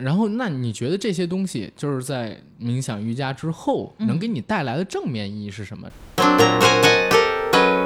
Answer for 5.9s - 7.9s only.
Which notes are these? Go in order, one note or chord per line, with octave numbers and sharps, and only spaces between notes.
F#3 C4 D4
A#2 F#3 A#5
F#4 A#4 C5 F#5 G#5
D#5 F#5 G#5 A5
G4 A4 A#4
F#3 C#4 B4 D#5